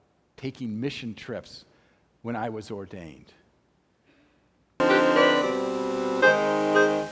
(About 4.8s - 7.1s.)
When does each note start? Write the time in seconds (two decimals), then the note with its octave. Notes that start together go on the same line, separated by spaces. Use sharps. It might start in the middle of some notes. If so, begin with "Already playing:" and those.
Already playing: D3 F3 C4 D#4
4.89 G4 B4
5.15 B4 D5
5.42 B2 G3 C4
6.22 D#3 G#3 C4 D#4 G#4 C5
6.75 G#4 C5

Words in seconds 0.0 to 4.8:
taking mission trips when I was ordained.